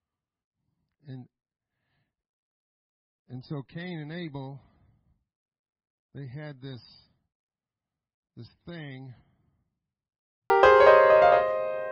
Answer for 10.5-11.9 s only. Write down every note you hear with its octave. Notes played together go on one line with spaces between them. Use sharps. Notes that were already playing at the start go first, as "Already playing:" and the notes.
Already playing: G4 A#4
G#4 C5
C#5
C5 D#5
D#5
F5
C5 D#5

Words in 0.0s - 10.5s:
And and so Cain and Abel they had this this thing